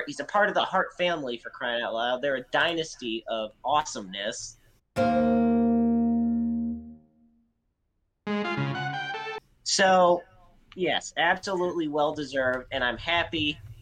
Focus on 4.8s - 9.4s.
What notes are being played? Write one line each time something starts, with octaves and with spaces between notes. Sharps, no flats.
D#2 A#3 C5
G#3
F4
C#3
F#5
G5
A4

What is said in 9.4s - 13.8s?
So, yes, absolutely well deserved, and I'm happy